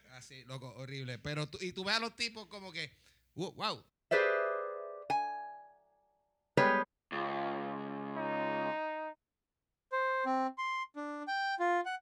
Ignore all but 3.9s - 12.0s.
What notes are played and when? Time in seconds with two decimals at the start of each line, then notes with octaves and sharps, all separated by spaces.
4.11 G4 G#4 B4 C5 D5 E5
5.10 G#5
6.57 G3 G#3 B3 G4 B4 C#5
7.12 C#2
8.17 D#4
9.92 C5
10.25 C4
10.58 C6
10.96 D4
11.28 G5
11.59 F4
11.85 F#5